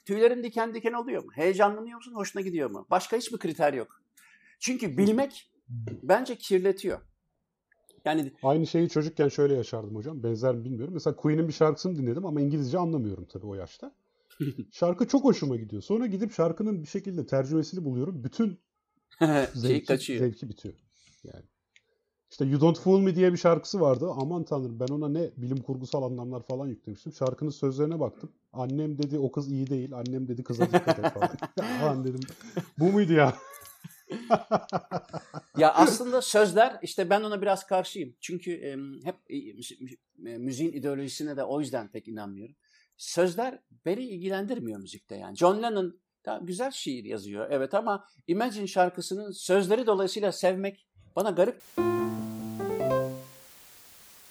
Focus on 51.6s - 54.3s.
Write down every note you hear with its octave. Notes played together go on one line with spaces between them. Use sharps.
A2 F4
A2
A2
A2
G3 G4
A4
C3 E5
C5